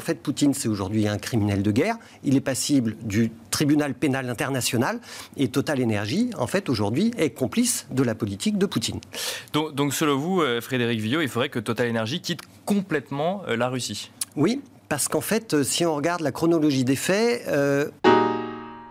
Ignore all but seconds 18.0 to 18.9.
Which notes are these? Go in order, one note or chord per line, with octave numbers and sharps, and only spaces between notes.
A#2 G3 D#4 F#4 G#4